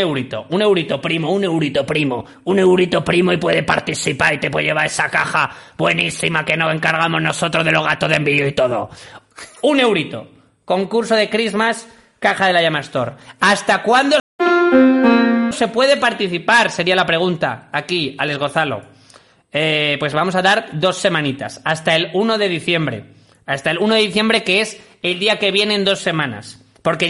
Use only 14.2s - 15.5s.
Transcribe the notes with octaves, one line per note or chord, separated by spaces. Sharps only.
F4
C4
A#3